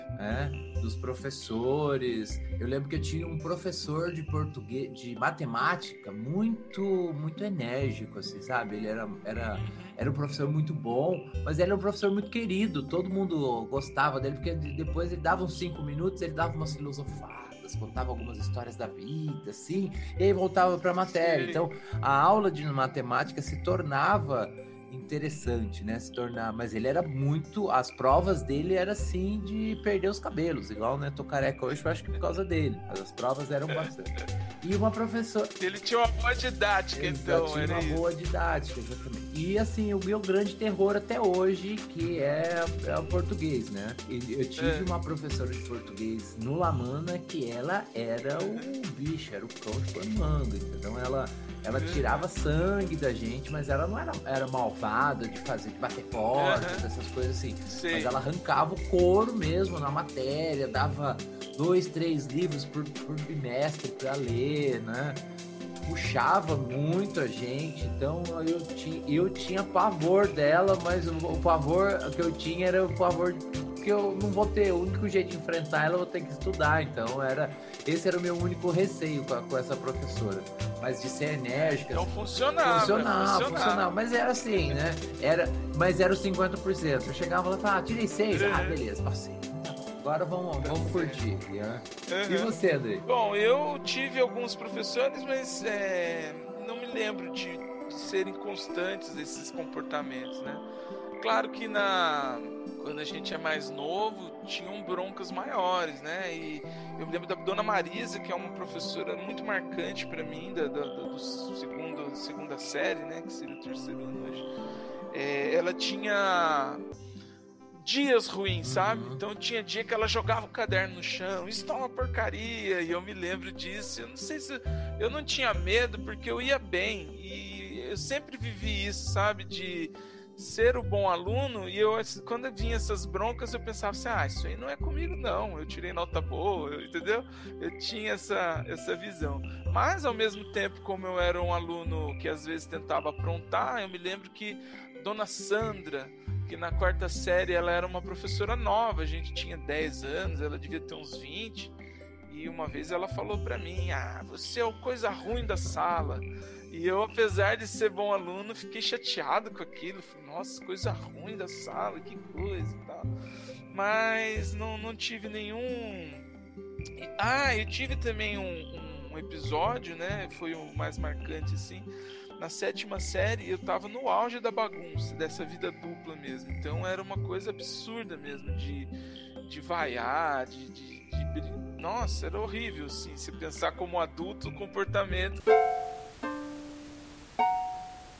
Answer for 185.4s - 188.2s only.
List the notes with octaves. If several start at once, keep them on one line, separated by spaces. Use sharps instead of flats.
A4 C5 F5 F#5
D4 C5
F#5 A#5